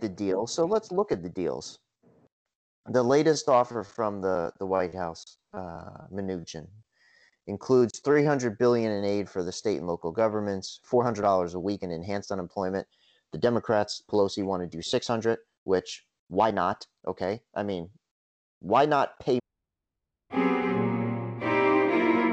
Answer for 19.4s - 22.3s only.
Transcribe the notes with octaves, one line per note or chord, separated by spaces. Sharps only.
F#3 B3 C4 G4 G#4
A#2 F#3
C4 D#4 E4 G4 C5 D5
F#3 A#3 E4 F4 A#4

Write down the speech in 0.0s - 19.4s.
the deal. So let's look at the deals. The latest offer from the, the White House, uh, Mnuchin, includes 300 billion in aid for the state and local governments, $400 a week in enhanced unemployment. The Democrats, Pelosi, want to do 600, which why not? Okay, I mean, why not pay?